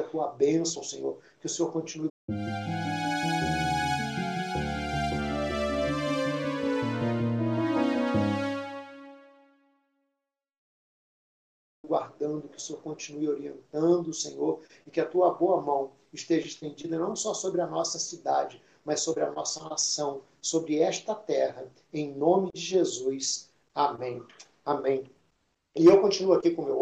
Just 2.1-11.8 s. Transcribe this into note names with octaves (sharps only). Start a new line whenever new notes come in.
G#2 F5 G5
G#2
F#5 G#5
E3
D4
D4
E3
D#2 F#5 G#5
C#3
C#3
A3 F5 G5
F#3
F#5 G#5
F#3
D2 F5 G5
D3
D2
D2 D5 E5
D3
D2
C#4 C5 D5
D3
C#4
D3 B4 C#5
C#4
A4 B4
C#4
A#2 D#4 F4
A#2
A#2
C#4 D#4 E4
E4
B3
B3 C#4
G#2